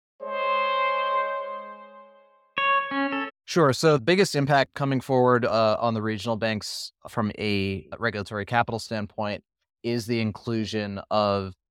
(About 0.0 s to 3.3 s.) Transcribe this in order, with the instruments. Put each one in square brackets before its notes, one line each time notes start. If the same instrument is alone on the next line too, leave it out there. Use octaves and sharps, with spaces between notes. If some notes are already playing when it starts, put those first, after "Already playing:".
[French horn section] G#3 C#5 [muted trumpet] C5
[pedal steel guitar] C#5
C#4
A4